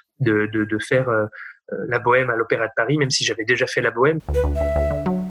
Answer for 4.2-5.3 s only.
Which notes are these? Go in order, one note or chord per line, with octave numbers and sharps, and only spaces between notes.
D2
B4
D2
E5
D2
D2
D3
F#3